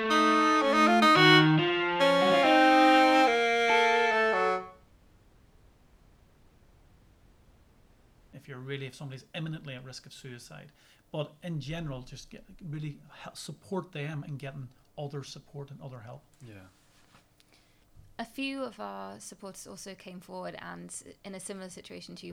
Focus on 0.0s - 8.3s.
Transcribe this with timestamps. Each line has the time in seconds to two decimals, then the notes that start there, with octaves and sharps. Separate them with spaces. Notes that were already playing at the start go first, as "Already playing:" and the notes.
Already playing: A3
0.11 D#4
0.62 C#4
0.74 D#4
0.88 F4
1.02 D#4
1.16 D#3 F#4
1.59 F3
2.01 C#4
2.22 F#4
2.33 F4
2.43 C4 D#4
3.27 A#3
3.70 A4
4.12 A3
4.33 F#3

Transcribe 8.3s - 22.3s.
If you're really, if somebody's imminently at risk of suicide, but in general, just get really help, support them and getting other support and other help. Yeah. A few of our supporters also came forward and, in a similar situation to you,